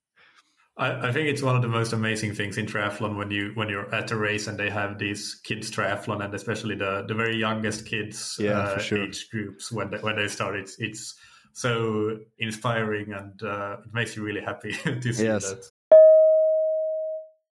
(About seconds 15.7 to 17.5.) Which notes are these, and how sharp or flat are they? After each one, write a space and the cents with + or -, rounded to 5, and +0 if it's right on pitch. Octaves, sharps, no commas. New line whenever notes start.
D#5 +25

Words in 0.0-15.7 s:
I, I, think it's one of the most amazing things in triathlon when you when you're at a race and they have these kids triathlon and especially the the very youngest kids yeah, uh, sure. age groups when they, when they start it's it's so inspiring and uh, it makes you really happy to see yes.